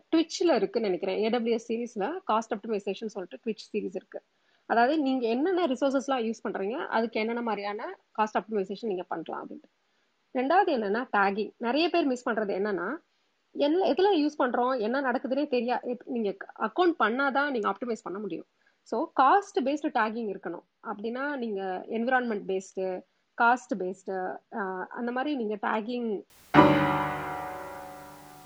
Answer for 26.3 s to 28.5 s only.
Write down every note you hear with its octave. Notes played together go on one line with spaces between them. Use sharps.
D2 G2 D3 D#3 F#3 B5